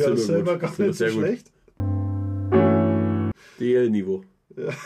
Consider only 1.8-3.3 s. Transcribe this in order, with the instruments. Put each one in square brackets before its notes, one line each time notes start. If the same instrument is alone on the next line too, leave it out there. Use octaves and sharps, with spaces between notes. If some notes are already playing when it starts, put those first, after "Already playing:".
Already playing: [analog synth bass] G2 [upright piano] A3 C4
[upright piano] E3 A3 C#4 F#4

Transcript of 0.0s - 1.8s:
wir sind wir selber gut. gar Sind wir nicht so schlecht.